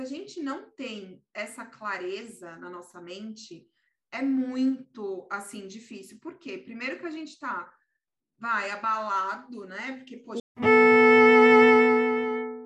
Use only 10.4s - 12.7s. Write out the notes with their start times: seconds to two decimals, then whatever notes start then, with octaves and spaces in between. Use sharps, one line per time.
10.60 B3 A4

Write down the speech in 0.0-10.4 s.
a gente não tem essa clareza na nossa mente, é muito assim difícil. Por quê? Primeiro que a gente está vai abalado, né? Porque, poxa,